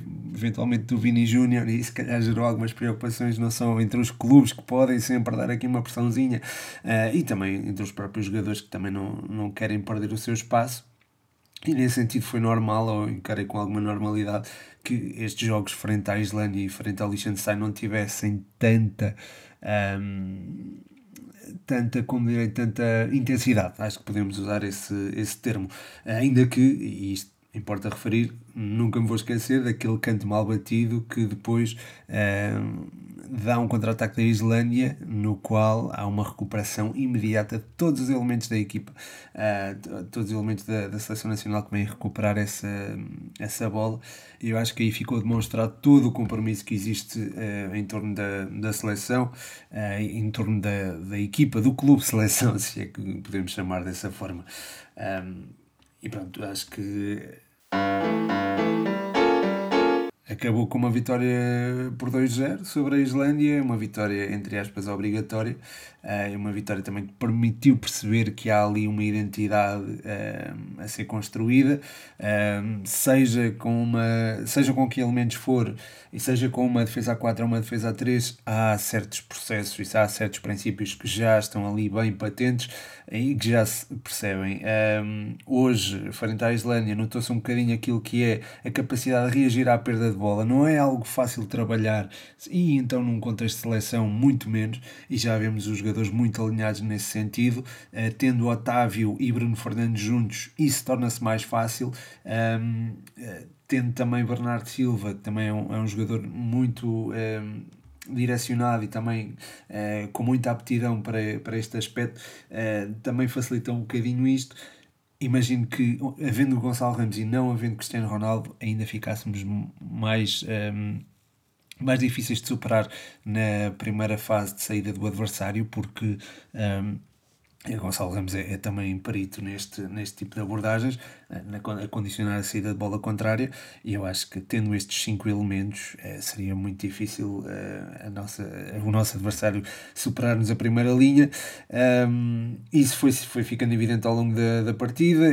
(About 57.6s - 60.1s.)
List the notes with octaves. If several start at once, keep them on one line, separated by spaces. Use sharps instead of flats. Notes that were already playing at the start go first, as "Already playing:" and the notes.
G2
E3 A3
G2
E3 A3
G3
A#3 C#4 F4 A4
G3
A#3 C#4 F4 A4